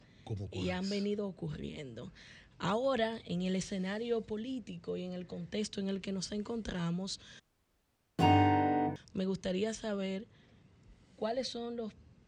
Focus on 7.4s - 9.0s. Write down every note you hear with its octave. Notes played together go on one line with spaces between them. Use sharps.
G2 D3 B3 D4 D#4 A#5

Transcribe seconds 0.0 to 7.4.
¿Cómo y han venido ocurriendo. Ahora, en el escenario político y en el contexto en el que nos encontramos,